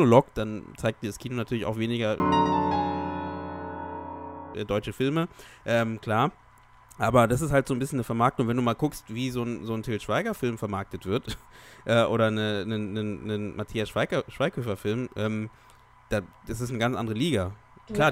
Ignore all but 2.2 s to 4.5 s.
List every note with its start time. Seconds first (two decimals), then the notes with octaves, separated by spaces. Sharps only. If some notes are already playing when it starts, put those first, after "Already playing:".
Already playing: F2 D3 F#3 C6
2.32 A#5
2.46 A#5
2.52 A5
2.71 G#5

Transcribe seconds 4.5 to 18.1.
äh, deutsche Filme. Ähm, klar. Aber das ist halt so ein bisschen eine Vermarktung. Wenn du mal guckst, wie so ein, so ein Till Schweiger-Film vermarktet wird, äh, oder ein eine, eine, eine Matthias Schweighöfer-Film, ähm, da, das ist eine ganz andere Liga. Du Klar,